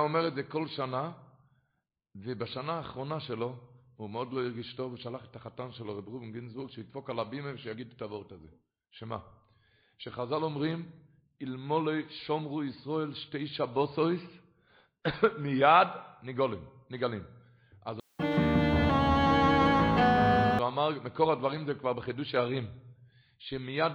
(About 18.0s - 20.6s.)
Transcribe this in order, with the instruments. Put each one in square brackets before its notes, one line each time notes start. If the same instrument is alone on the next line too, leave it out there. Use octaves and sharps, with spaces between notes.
[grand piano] D#3 [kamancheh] D4
[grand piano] D#2
D#2
F1
[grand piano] F1 [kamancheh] C#4
[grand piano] F1
D#3
D#3
A1
A1
[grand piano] A1 [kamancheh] B3
[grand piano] G#2
A1